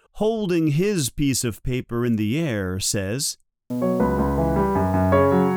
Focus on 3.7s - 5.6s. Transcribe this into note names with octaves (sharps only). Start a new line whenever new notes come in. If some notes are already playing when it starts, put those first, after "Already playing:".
Already playing: B2
F#3 C#5
C#2 B4
C#2
E3
G3
F#2
F#2
C#3 C#5
F#3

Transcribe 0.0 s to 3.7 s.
holding his piece of paper in the air, says,